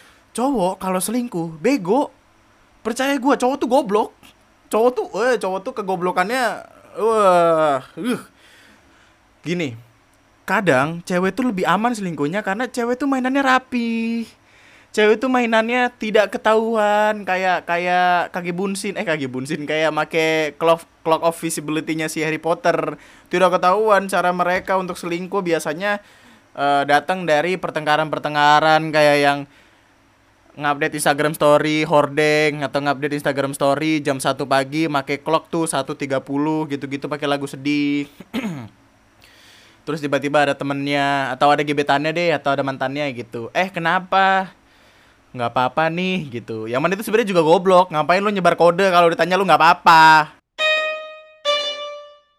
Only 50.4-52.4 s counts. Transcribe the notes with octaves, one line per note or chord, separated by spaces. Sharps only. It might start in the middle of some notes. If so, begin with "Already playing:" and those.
D#5
D5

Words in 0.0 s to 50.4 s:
Cowok kalau selingkuh bego. Percaya gua cowok tuh goblok cowok tuh eh cowok tuh kegoblokannya wah uh, gini kadang cewek tuh lebih aman selingkuhnya karena cewek tuh mainannya rapi. Cewek tuh mainannya tidak ketahuan kayak kayak kaki bunsin eh kaki bunsin kayak make clock clock of visibility-nya si Harry Potter. Tidak ketahuan cara mereka untuk selingkuh biasanya uh, datang dari pertengkaran-pertengkaran kayak yang ngupdate Instagram story hordeng atau ngupdate Instagram story jam satu pagi make clock tuh 1.30 gitu-gitu pakai lagu sedih. Terus tiba-tiba ada temennya atau ada gebetannya deh atau ada mantannya gitu. Eh kenapa? Nggak apa-apa nih gitu. Yang mana itu sebenarnya juga goblok. Ngapain lu nyebar kode? Kalau ditanya lu nggak apa-apa.